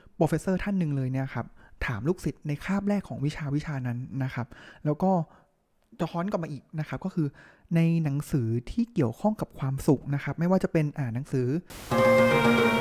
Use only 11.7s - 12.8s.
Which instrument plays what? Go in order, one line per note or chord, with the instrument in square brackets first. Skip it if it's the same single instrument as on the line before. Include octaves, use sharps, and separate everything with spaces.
[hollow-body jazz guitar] A#2 [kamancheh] C5
[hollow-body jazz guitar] A2
A#2
A#2
[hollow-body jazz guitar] D2 D3 [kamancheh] A#4
[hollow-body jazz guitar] A#2 A#3
A2 A3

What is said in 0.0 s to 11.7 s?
โปรเฟสเซอร์ท่านหนึ่งเลยเนี่ยครับถามลูกศิษย์ในคาบแรกของวิชาวิชานั้นนะครับแล้วก็ย้อนกลับมาอีกนะครับก็คือในหนังสือที่เกี่ยวข้องกับความสุขนะครับ ไม่ว่าจะเป็นอ่านหนังสือ